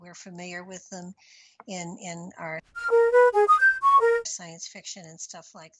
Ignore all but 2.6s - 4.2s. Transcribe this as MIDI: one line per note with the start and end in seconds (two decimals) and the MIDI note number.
2.75 2.90 89
2.90 3.11 70
3.12 3.28 71
3.33 3.44 68
3.47 3.56 87
3.59 3.75 91
3.81 3.99 85
4.00 4.16 70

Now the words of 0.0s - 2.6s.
we're familiar with them in in our